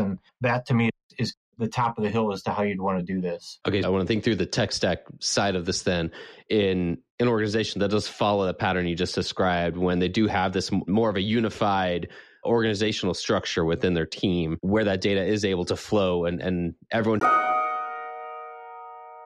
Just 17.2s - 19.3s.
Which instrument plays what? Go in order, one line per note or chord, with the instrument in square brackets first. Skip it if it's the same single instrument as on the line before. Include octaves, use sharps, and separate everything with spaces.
[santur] A#4 D#5 F#5